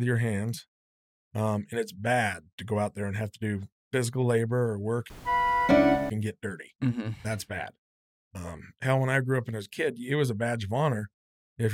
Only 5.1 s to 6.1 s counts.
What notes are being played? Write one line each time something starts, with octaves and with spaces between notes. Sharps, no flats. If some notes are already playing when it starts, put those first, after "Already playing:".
B4 F5 B5
C#2 C#4 D4 E4 D5 F#5